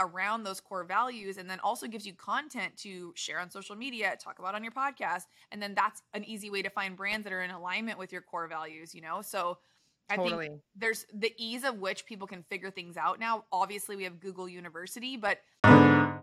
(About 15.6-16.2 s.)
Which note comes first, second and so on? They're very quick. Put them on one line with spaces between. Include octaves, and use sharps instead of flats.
G#2 B3 D3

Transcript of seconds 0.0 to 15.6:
around those core values, and then also gives you content to share on social media, talk about on your podcast, and then that's an easy way to find brands that are in alignment with your core values. You know, so I totally. think there's the ease of which people can figure things out now. Obviously, we have Google University, but